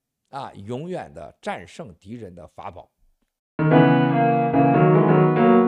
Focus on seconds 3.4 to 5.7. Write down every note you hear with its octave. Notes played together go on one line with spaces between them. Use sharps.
D#3
C#3 E3 B3
A#3
C#3 E3 A#3
D#3 F#3
E3 G#3 B3
D#3 F#3
F#3 A#3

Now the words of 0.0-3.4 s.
啊，永远的战胜敌人的法宝。